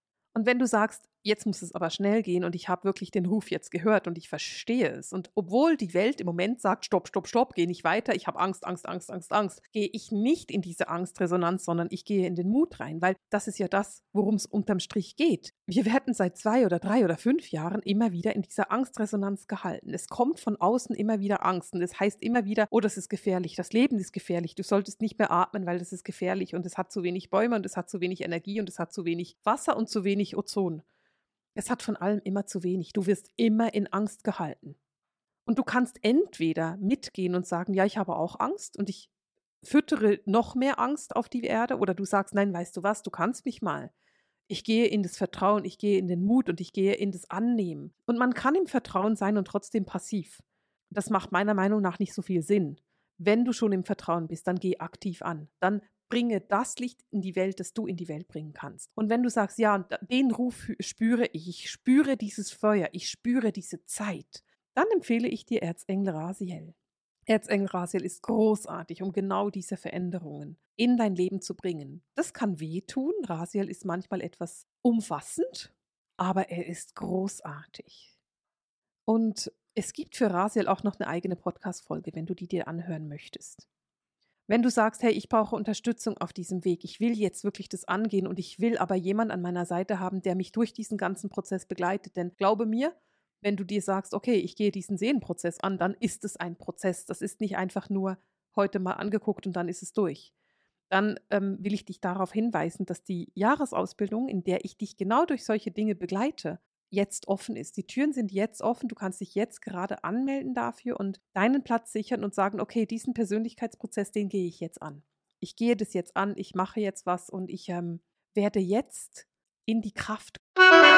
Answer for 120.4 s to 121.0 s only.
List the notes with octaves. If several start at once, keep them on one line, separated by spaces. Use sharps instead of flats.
F#4
E4
D4 F#4